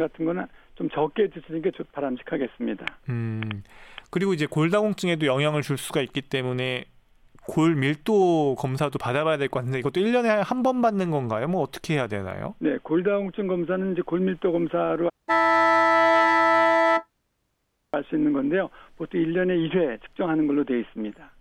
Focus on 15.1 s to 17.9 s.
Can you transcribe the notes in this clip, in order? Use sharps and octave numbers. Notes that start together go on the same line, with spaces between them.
E4 E5 A5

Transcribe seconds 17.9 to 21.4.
알수 있는 건데요. 보통 1년에 1회 측정하는 걸로 되어 있습니다.